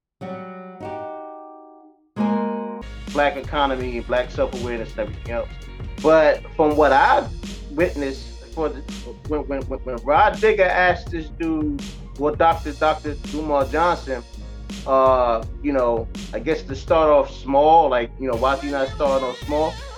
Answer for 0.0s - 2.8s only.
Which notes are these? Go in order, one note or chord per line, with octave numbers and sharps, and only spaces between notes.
F#3 G3 F#4
D#4 F#4 G4
G#3 A#3 F#4 A#4 C5 G#5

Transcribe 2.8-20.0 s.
black economy and black self-awareness and everything else. But from what I've witnessed for the when when when Rah Digga asked this dude, well Dr. Dr. Umar Johnson, uh, you know, I guess to start off small, like, you know, why do you not start off small?